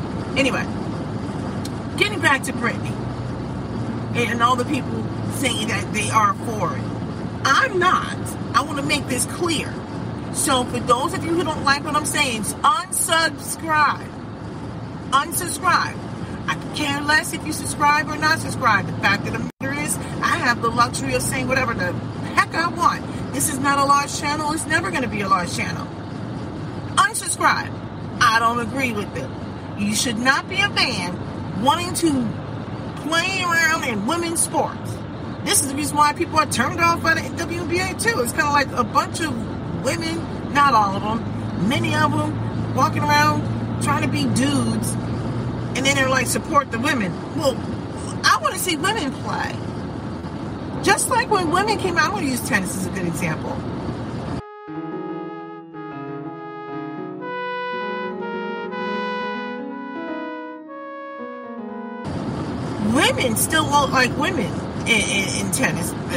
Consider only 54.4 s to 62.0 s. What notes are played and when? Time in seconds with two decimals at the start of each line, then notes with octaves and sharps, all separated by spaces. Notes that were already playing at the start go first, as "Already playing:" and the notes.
Already playing: G#4
54.67 D#3
54.75 E3
54.92 F#3
55.08 E3
55.74 D#3 G#4
55.91 C#3
56.07 D#3
56.24 E3 G#4
56.68 C#3
56.73 D#3
56.97 F#3
57.22 B4
57.73 F#3
57.80 G#3
57.88 F#3
57.96 G#3
58.03 F#3
58.11 G#3
58.18 F#3
58.21 G#3 A#4
58.33 F#3
58.41 G#3
58.48 F#3
58.56 G#3
58.64 F#3
58.72 G#3 B4
58.78 F#3
58.86 G#3
58.94 F#3
59.20 G#3
59.33 B3
59.46 B3
59.58 C#4
59.70 B4
59.95 E4
60.08 D#4
60.69 C#5
61.19 B3
61.43 A#3
61.58 G#3
61.68 A#3 B4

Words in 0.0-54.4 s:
Anyway, getting back to Brittney and, and all the people saying that they are for it. I'm not. I want to make this clear. So for those of you who don't like what I'm saying, unsubscribe. Unsubscribe I care less if you subscribe or not subscribe. The fact of the matter is, I have the luxury of saying whatever the heck I want. This is not a large channel. It's never going to be a large channel. Unsubscribe. I don't agree with it. You should not be a man wanting to play around in women's sports. This is the reason why people are turned off by the WNBA too. It's kind of like a bunch of women, not all of them, many of them, walking around trying to be dudes and then they're like support the women. Well, I want to see women play. Just like when women came out, I'm going to use tennis as a good example.